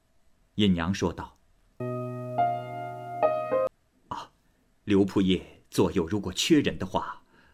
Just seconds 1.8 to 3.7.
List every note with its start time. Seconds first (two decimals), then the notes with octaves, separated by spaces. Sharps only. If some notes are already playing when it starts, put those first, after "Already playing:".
Already playing: B2 D#5
2.38 F5
3.23 D#5
3.52 C5